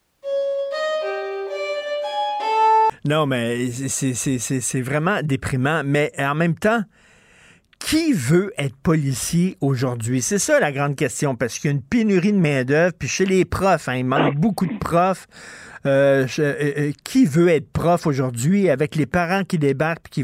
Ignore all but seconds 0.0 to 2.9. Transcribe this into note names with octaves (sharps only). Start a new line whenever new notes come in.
C#5
D#5
G4
D5
G#5
A4